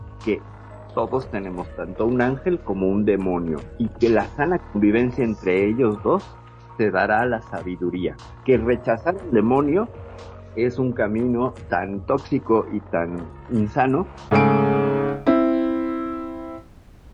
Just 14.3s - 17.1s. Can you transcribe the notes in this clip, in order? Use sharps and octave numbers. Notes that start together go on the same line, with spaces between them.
G#2 C#3 A3 G#4 D7
C4 E4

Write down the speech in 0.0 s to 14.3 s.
que todos tenemos tanto un ángel como un demonio y que la sana convivencia entre ellos dos te dará la sabiduría. Que rechazar al demonio es un camino tan tóxico y tan insano